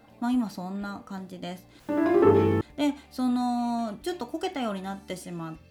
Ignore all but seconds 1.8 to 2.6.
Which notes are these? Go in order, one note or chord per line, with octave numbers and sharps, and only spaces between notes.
D4
E4
F4
G4
G2 E3 A3 A4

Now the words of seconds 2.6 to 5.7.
でそのちょっとこけたようになってしまっ